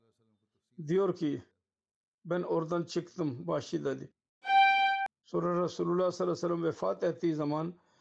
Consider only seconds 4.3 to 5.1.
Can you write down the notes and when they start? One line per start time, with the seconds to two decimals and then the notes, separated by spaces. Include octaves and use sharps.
4.47 G5